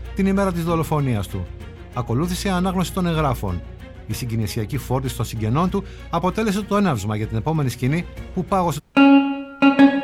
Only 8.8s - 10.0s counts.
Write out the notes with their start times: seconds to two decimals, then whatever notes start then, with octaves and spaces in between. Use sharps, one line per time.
8.97 C#4
9.62 C#4
9.79 C#4